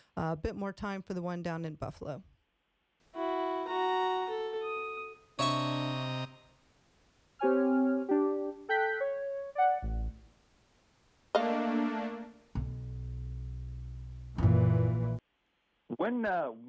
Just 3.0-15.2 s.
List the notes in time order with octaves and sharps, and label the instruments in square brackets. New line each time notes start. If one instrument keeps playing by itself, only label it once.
[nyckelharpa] E4 F#4
F#4 A#5
A4
D#6
[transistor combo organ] C3 D#5 A#5 [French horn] D4 [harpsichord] C#5 E5 C#6
[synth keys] C4 G4 C#5 G#5 F6
D4 G4
A4 G5 F#6 G6 B6
C#5
D5 F#5
A1
[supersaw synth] A3 A#3 D4 [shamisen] D#5 F5
[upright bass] B1
[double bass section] A#1 A#2 E3 [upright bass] F#2 E4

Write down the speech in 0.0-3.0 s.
uh, a bit more time for the one down in Buffalo.